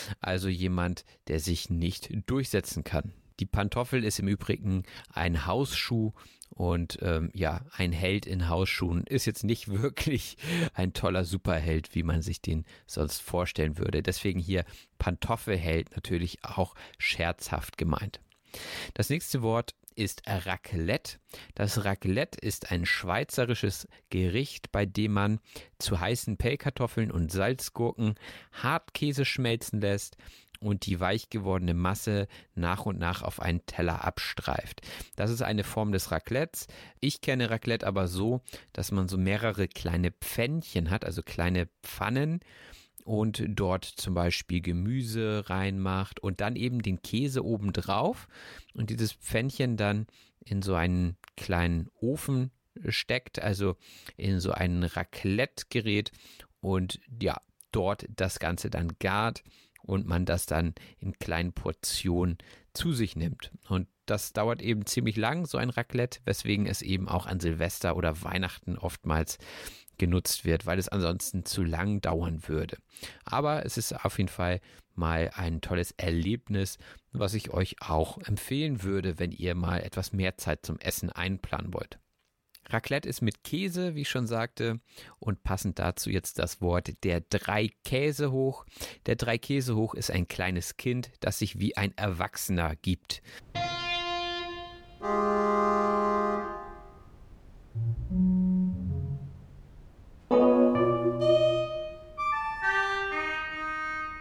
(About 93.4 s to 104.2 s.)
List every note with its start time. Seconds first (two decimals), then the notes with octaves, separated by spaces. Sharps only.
93.55 F4
95.02 G#3 F4 G4 G#4
97.75 A#2
97.96 A#1
98.10 F#3
98.72 F2
98.89 C#3
100.31 B3 F4 A4 B4 C#5 D#5 G#5
100.75 B2 D5
101.21 D#5
102.18 D6
102.32 A5
102.62 G4
103.11 D#4
103.51 D#4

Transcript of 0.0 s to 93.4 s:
also jemand, der sich nicht durchsetzen kann. Die Pantoffel ist im Übrigen ein Hausschuh und ähm, ja, ein Held in Hausschuhen ist jetzt nicht wirklich ein toller Superheld, wie man sich den sonst vorstellen würde. Deswegen hier Pantoffelheld natürlich auch scherzhaft gemeint. Das nächste Wort ist Raclette. Das Raclette ist ein schweizerisches Gericht, bei dem man zu heißen Pellkartoffeln und Salzgurken Hartkäse schmelzen lässt und die weich gewordene Masse nach und nach auf einen Teller abstreift. Das ist eine Form des Raclettes. Ich kenne Raclette aber so, dass man so mehrere kleine Pfännchen hat, also kleine Pfannen und dort zum Beispiel Gemüse reinmacht und dann eben den Käse oben drauf und dieses Pfännchen dann in so einen kleinen Ofen steckt, also in so ein Raclette-Gerät und ja, dort das Ganze dann gart und man das dann in kleinen Portionen zu sich nimmt. Und das dauert eben ziemlich lang, so ein Raclette, weswegen es eben auch an Silvester oder Weihnachten oftmals genutzt wird, weil es ansonsten zu lang dauern würde. Aber es ist auf jeden Fall mal ein tolles Erlebnis, was ich euch auch empfehlen würde, wenn ihr mal etwas mehr Zeit zum Essen einplanen wollt. Raclette ist mit Käse, wie ich schon sagte, und passend dazu jetzt das Wort der drei Käse hoch. Der drei Käse hoch ist ein kleines Kind, das sich wie ein Erwachsener gibt.